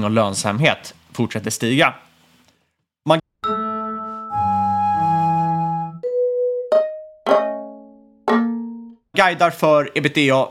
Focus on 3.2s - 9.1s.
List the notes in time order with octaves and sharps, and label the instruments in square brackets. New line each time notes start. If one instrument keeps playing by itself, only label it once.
[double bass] A3 [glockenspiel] E6
[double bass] G2 [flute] G#5
[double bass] E3
[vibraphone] B4
[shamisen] D#5
A3 C#4 D#5
A#3 A4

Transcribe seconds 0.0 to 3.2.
och lönsamhet fortsätter stiga. Man